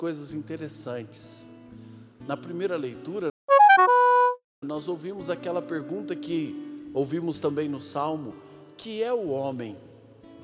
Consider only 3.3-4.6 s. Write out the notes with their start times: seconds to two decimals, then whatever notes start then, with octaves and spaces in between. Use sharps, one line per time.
3.50 C#5
3.60 G#5
3.69 G5
3.78 F#4
3.88 B4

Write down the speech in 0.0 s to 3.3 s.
coisas interessantes. Na primeira leitura,